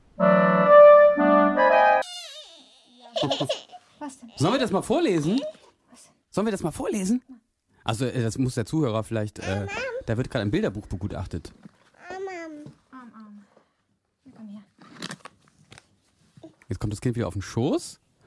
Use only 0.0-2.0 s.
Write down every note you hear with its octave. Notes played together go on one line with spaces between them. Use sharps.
E3 F#3 A3 D4 E4 D5
D5
G3 A3 B3 D4
C5 D5 D#5 G#5 B5
C5 D#5 E5 G5 G#5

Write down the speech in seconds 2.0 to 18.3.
Was denn? Sollen wir das mal vorlesen? Sollen wir das mal vorlesen? Also äh, das muss der Zuhörer vielleicht, äh, da wird gerade ein Bilderbuch begutachtet. Komm her. Jetzt kommt das Kind wieder auf den Schoß